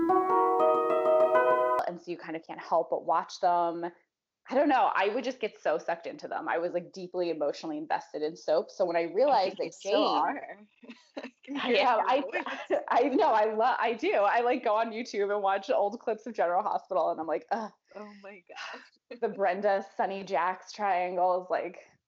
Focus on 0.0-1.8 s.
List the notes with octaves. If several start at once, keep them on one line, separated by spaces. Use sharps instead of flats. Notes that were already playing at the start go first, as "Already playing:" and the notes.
Already playing: E4
F#4
A#4
D#5
D#5
E5
D#5
D#5
B4
B4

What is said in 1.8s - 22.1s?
And so you kind of can't help but watch them I don't know. I would just get so sucked into them. I was like deeply emotionally invested in soap. So when I realized I that Jane, are. yeah, I, I know. I love. I do. I like go on YouTube and watch old clips of General Hospital, and I'm like, Ugh. oh my gosh, the Brenda Sonny Jax triangle is like